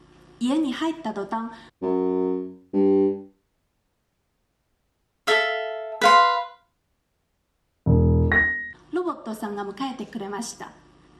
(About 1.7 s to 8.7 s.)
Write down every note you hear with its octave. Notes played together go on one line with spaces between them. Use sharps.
F#2
G2
A4 E5 F5
B4 F5 C6
E1
A#6